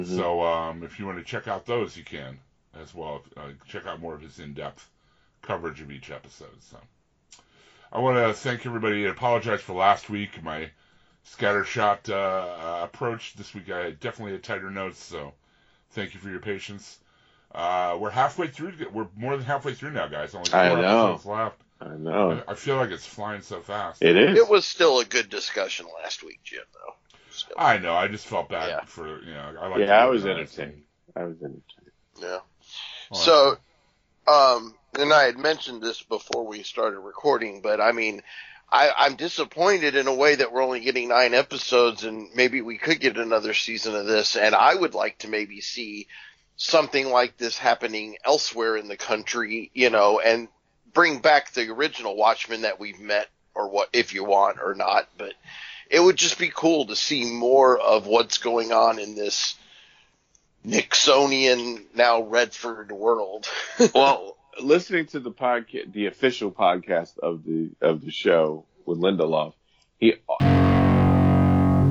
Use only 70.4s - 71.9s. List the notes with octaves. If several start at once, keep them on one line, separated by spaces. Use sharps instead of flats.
F#2 C#3